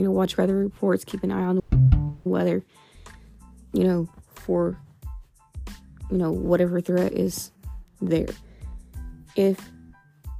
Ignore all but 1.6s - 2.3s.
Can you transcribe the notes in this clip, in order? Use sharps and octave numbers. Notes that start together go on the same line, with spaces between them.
C3
D3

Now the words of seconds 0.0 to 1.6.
know, watch weather reports, keep an eye on the